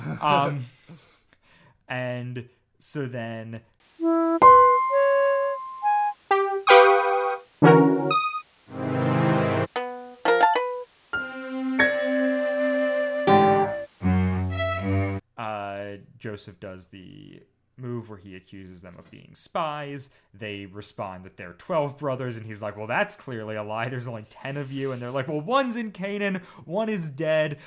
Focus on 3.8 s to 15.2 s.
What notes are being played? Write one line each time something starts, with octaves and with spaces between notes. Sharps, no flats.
E4
B4 C6
C#5
G#5
G4
G4 B4 F5 G5 C#6 D#6
D3 E3 C#4 F#4 A#4
D#6
G#2 C3 D#3 E3 C4
B3
F3 A#4
F5 A5
B4
C4 F6
D5 G#6 A#6 C#7
A1 G#2 D3 G4
F#2
E5
G2